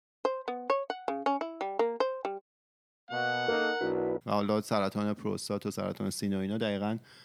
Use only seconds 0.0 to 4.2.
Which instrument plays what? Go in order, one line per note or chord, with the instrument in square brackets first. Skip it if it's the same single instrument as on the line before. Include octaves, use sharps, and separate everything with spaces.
[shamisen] C5
B3
C#5
F#5
C#3
C#4
E4
G3
A#3
C5
G3
[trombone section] B2 A#3 [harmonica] F#5
[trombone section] A#3 D#4 A4 [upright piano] A#4
[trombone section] B1 D4 [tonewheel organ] E4 F#4 B4